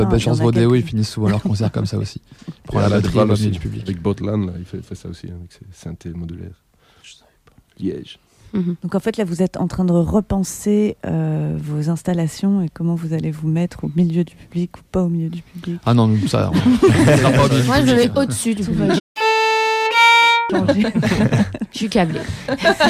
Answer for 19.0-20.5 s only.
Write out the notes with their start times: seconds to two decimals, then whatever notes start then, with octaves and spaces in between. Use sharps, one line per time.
19.18 A4
19.93 A#4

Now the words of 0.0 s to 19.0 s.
bah, il y Chance Rodeo, ils finissent souvent leurs concerts comme ça aussi. Ils prennent la batterie, ils aussi, du public. Avec Botland, là, il fait, fait ça aussi, hein, avec ses synthés modulaires. Je savais pas. Liège. Mhm. Donc en fait, là, vous êtes en train de repenser euh, vos installations et comment vous allez vous mettre au milieu du public ou pas au milieu du public. Ah non, ça. on- Moi, je mets au-dessus du Tout va public.